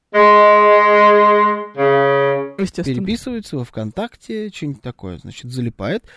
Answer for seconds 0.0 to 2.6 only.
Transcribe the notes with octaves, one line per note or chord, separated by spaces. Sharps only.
G#3
C#3